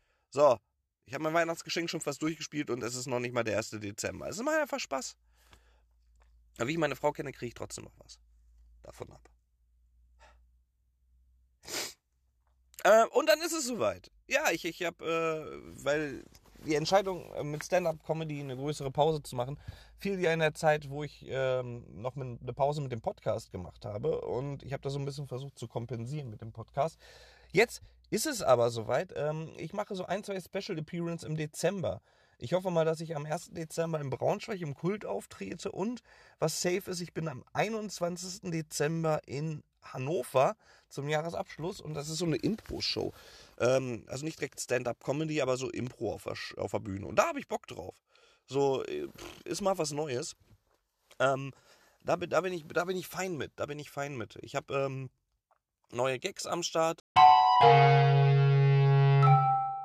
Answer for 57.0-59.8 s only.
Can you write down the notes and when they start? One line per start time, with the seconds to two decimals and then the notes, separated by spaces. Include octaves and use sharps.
57.16 F#5 A5 B5 C6
57.61 C#3 A#4 F5 G#5
59.23 G5 E6